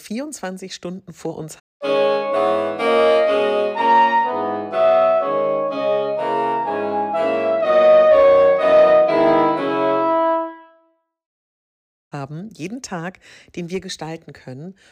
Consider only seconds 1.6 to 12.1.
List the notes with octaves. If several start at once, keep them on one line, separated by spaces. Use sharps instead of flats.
D#3 G#3 C#4 C#5
G#2 E3 B3
A#2 A#3 C#4 D#5
B2 G#3 C#4
A#2 A#3 C#4 A#5
G#2 E3 B3
B2 F#3 B3 E5
D#3 G#3 C#4 C#5
C#3 G#3 C#4 D#5
C#3 E3 A#3 C#4 A#5
G#2 E3 G#3 C#4 G#5
G#2 E3 A#3 C#4 E5
A#2 F#3 B3 D#5
F#2 D#3 F#3 C#5
F#2 E3 B3 D#5
D#3 G#3 B3 E4
C#3 F#3 C#4 E4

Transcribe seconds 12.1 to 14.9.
haben, jeden Tag, den wir gestalten können